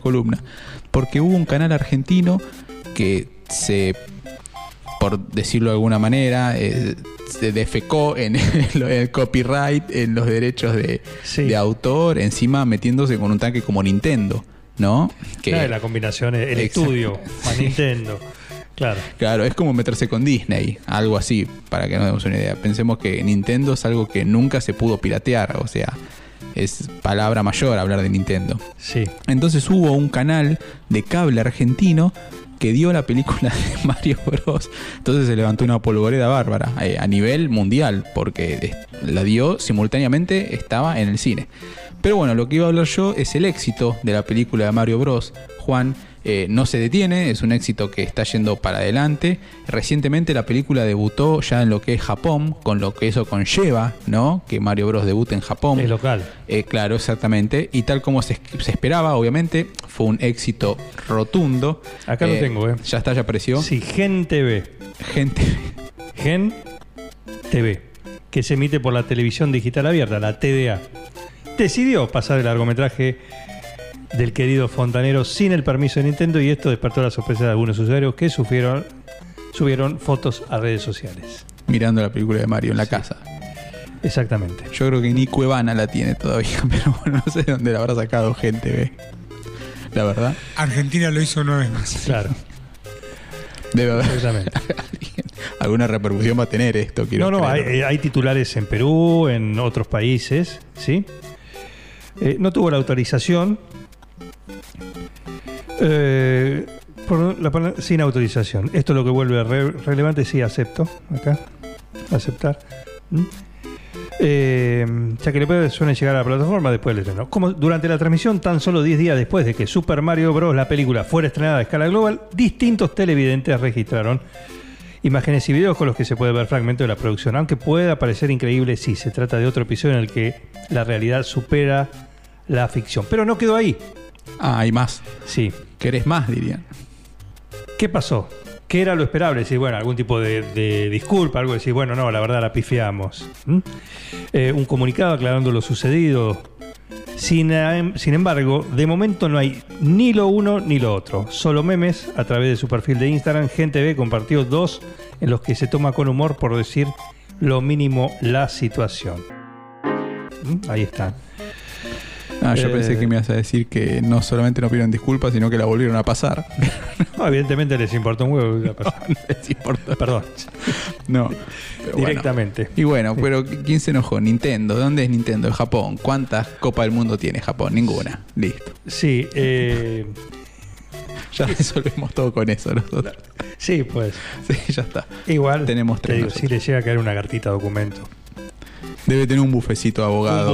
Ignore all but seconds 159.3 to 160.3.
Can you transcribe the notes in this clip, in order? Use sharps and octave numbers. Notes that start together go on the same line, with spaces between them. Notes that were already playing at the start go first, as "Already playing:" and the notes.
Already playing: A#2 C4
D3 G#3 C4 D#4